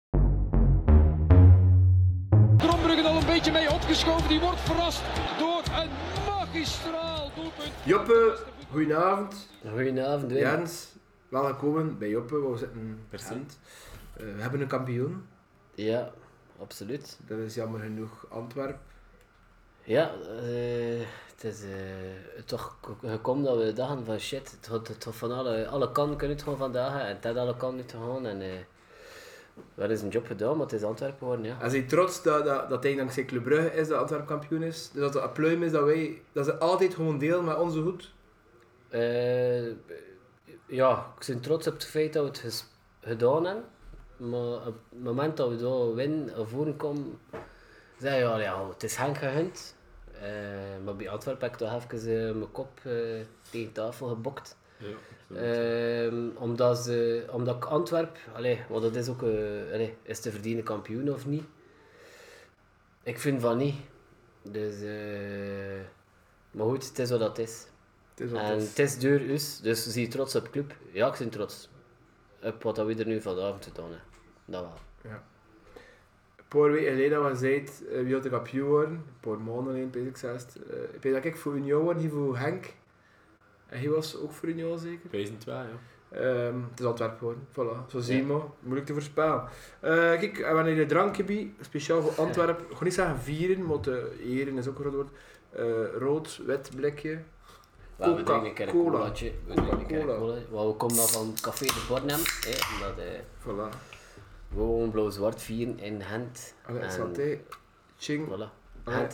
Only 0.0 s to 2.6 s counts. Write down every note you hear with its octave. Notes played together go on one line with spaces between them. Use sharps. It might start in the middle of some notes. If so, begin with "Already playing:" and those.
G1
F#1
D#2
F#2
A2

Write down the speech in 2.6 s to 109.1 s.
Krombruggen al een beetje mee opgeschoven. Die wordt verrast door een magistraal doelpunt. Joppe, goedenavond. Goedenavond, Wim. Jens, welkom bij Joppe. We zitten percent. Uh, we hebben een kampioen. Ja, absoluut. Dat is jammer genoeg Antwerp. Ja, uh, het is uh, toch gekomen dat we dachten van shit, het het van alle, alle kanten kunnen gewoon vandaag en het had alle kanten te gaan en uh, dat is een job gedaan, maar het is Antwerpen geworden, ja. En zijn trots dat, dat, dat hij dankzij Club Brugge is, dat Antwerp kampioen is? Dus dat het pluim is dat wij, dat ze altijd gewoon deel met onze goed? ja, ik ben trots op het feit dat we het ges, gedaan hebben. Maar op het moment dat we daar winnen of voren komen, zei je ja, ja, het is Henk gegund. Uh, maar bij Antwerpen heb ik toch even uh, mijn kop uh, tegen tafel gebokt. Ja, omdat, ze, omdat ik Antwerp, allee, want dat is ook, allee, is te verdienen kampioen of niet? Ik vind van niet. Dus, maar goed, het is wat dat is. Het is wat en het is deur is, dus zie je trots op de club? Ja, ik ben trots op wat we er nu vanavond gedaan hebben. Dat wel. Ja. Een paar weken geleden was het uh, wie had de kampioen worden, een paar maanden weet ik zelfs. Uh, ik weet dat ik voor Union was, niet voor Henk. En hij was ook voor Union zeker? 2002, ja. Um, het is Antwerpen geworden, voilà. Zo zie je maar, moeilijk te voorspellen. Uh, kijk, we hebben hier een drankje speciaal voor Antwerpen. Ik ga niet zeggen vieren, maar de eren is ook een groot woord. rood, wit blikje. Well, we drinken een keer een colaatje. We drinken een keer een cola. Well, we komen dan van Café de Bornem. Eh, omdat, eh, voilà. Gewoon blauw-zwart vieren in Gent. Allee, en, santé. Ching. Voilà. Gent